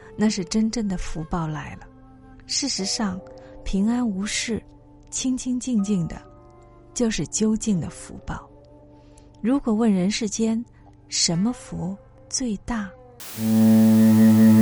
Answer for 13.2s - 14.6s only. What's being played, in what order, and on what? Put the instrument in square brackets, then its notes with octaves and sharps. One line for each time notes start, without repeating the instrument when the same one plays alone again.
[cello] A2